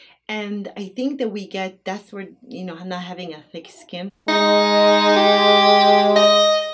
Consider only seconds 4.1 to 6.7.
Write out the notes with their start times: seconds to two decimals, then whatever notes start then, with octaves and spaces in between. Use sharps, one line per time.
4.29 G#3 D#4
5.16 G4
6.16 D#5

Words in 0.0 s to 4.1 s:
And I think that we get, that's where, you know, not having a thick skin